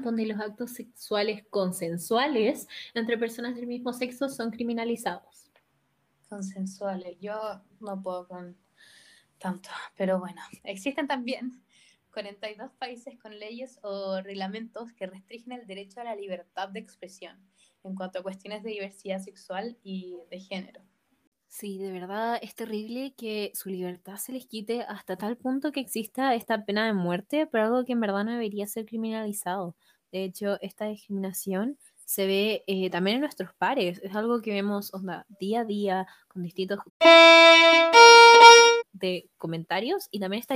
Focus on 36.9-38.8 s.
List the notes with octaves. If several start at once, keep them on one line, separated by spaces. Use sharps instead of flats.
E4
A#4
A#4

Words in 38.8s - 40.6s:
de comentarios y también está